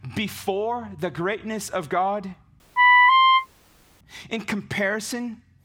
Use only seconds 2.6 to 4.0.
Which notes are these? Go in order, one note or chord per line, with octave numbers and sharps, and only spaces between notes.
B5
C6